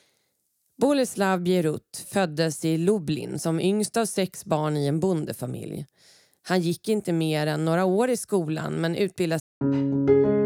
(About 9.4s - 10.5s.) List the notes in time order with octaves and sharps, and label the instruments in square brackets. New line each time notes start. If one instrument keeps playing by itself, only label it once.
[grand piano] C#3
C#3
G#4
G#3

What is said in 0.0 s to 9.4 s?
Boleslav Bierut föddes i Lublin som yngst av sex barn i en bondefamilj. Han gick inte mer än några år i skolan men utbildade